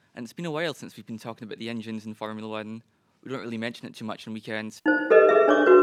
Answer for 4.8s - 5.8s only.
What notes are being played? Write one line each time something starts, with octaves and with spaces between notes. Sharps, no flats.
D#4 C5
G4 A4 B4 D#5
G#4 B4 E5
D4 C#5 C#6 D6
F#4 B4